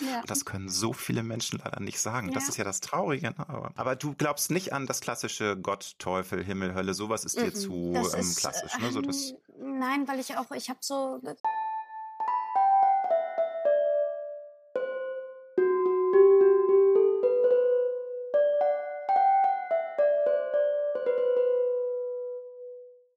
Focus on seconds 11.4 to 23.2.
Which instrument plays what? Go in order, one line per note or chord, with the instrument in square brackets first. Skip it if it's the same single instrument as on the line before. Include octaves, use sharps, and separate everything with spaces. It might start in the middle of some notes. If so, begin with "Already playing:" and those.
[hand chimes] A5
A5
B5
G5
F#5
F#5
E5
E5
D5
C5
F#4
F#4
G4
F#4
G4
A4
B4
C5
B4
D5
F#5
G5
F#5
F#5
E5
D5
C5
D5
C5
B4
C5
B4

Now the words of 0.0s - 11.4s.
Ja. Und das können so viele Menschen leider nicht sagen. Ja. Das ist ja das Traurige. Ne? Aber, aber, du glaubst nicht an das klassische Gott, Teufel, Himmel, Hölle, sowas ist dir mhm. zu ähm, ist, klassisch. Ne? So das Nein, weil ich auch, ich habe so